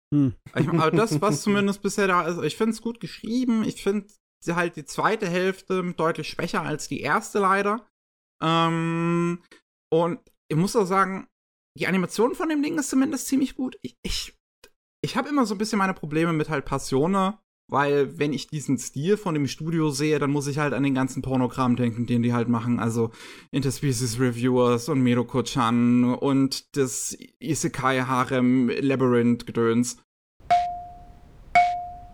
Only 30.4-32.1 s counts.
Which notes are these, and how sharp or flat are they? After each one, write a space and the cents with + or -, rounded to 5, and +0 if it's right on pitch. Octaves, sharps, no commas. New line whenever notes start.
F5 +20
F5 +25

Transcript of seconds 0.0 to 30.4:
Hm. Ich, aber das, was zumindest bisher da ist, ich finde es gut geschrieben. Ich finde sie halt die zweite Hälfte deutlich schwächer als die erste leider. Ähm, und ich muss auch sagen, die Animation von dem Ding ist zumindest ziemlich gut. Ich, ich, ich habe immer so ein bisschen meine Probleme mit halt Passione, weil wenn ich diesen Stil von dem Studio sehe, dann muss ich halt an den ganzen Pornokram denken, den die halt machen. Also Interspecies Reviewers und Medoko-chan und das Isekai Harem Labyrinth Gedöns.